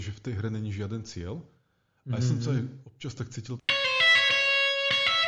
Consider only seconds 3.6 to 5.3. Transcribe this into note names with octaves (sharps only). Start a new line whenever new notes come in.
C#5
C5
E5
C#5
C#5
C#5
E5